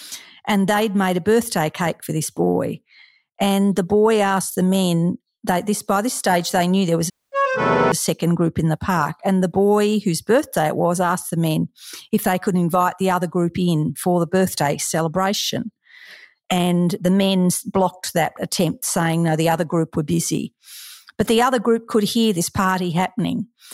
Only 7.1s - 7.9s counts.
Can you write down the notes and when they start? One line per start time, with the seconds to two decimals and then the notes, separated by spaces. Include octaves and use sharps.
7.34 C#5
7.45 C5
7.56 E2 C3 D#3 F#3 A3 A4 B4